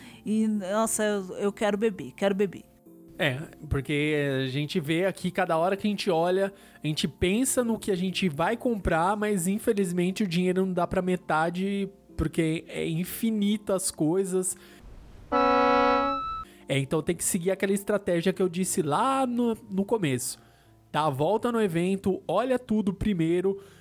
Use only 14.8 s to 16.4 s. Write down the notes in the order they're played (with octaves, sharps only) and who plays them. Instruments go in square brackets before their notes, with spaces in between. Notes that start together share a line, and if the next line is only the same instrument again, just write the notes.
[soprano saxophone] B3 [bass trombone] C#4 [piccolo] E6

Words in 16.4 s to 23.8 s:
É, então tem que seguir aquela estratégia que eu disse lá no, no começo. Dá a volta no evento, olha tudo primeiro,